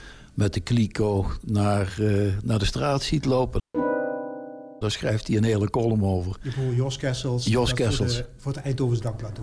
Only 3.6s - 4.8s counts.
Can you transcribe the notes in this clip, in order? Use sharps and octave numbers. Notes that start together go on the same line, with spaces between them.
C4 D4 D#4 B4